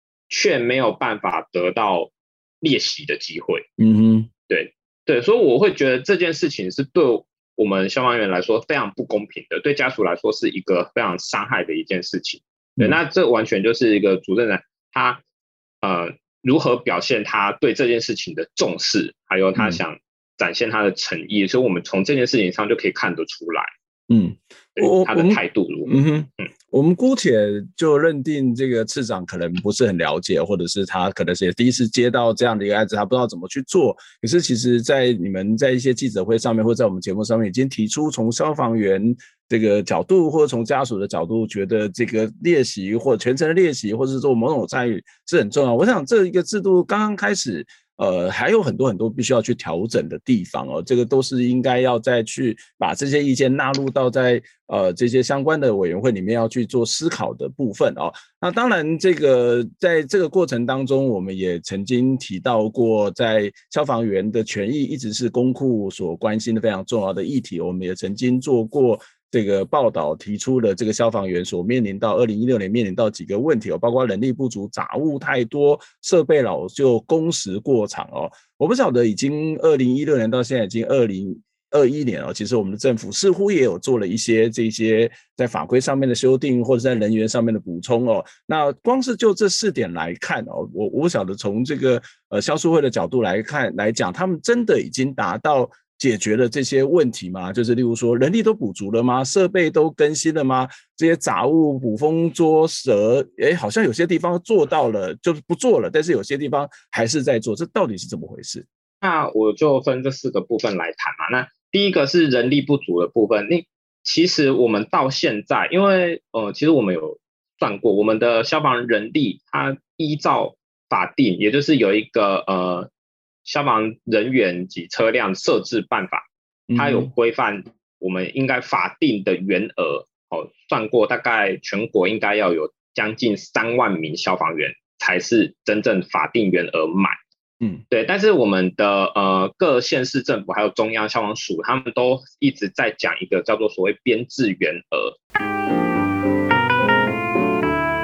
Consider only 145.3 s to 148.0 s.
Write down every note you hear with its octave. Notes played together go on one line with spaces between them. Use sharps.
G#4
G#2 G4
F3 A#3 D4
G2
D3 G3 C4
B2 A#4
B4
G#3 C4
A#4
A2 F4
F#3 A3 D4
D2 E4